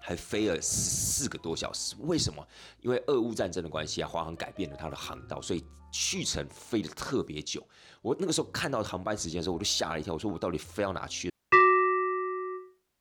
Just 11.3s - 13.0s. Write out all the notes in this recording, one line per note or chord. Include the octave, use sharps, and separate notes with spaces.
F#4 D6 A#6 B6 E7